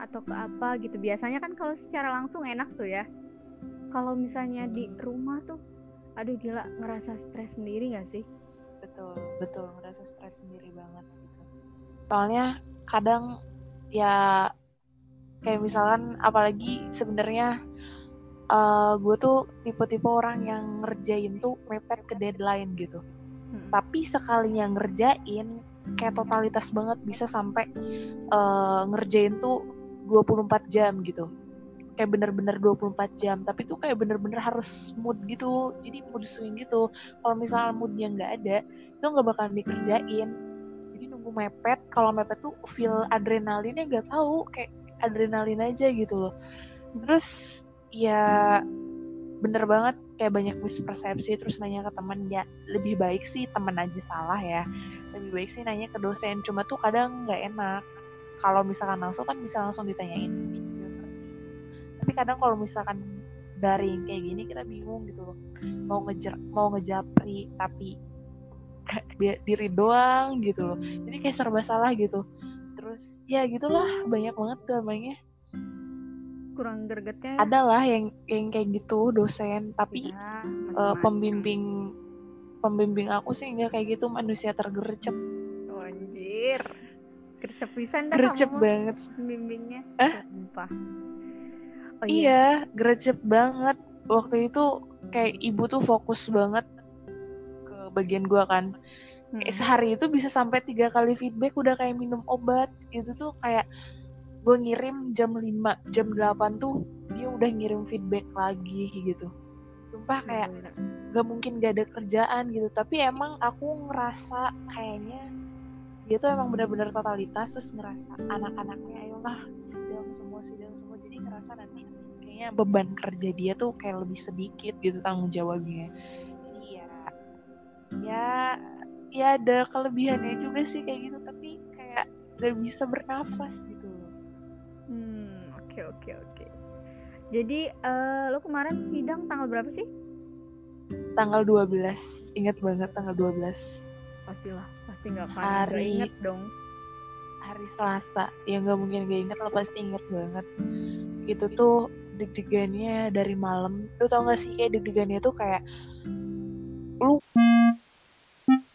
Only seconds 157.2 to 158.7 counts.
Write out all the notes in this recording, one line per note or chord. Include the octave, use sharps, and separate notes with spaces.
A#3
C4